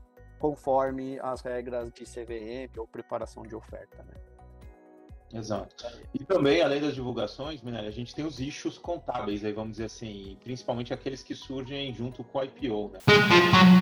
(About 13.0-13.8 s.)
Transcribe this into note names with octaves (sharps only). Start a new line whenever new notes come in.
G#3
F3
F#3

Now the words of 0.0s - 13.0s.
conforme as regras de CVM ou preparação de oferta, né? Exato. E também, além das divulgações, Minelli, a gente tem os issues contábeis, aí vamos dizer assim, principalmente aqueles que surgem junto com o IPO, né?